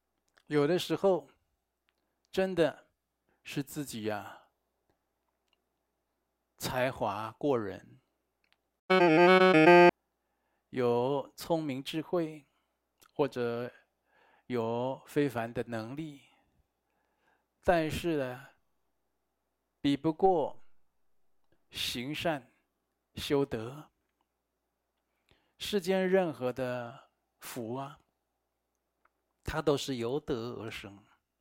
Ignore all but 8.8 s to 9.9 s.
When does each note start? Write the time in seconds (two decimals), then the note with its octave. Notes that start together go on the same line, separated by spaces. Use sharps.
8.90 F#3
9.00 F3
9.09 D#3
9.18 F3
9.28 F#3
9.40 F#3
9.53 D#3
9.66 F3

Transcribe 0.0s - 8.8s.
有的时候真的是自己呀才华过人，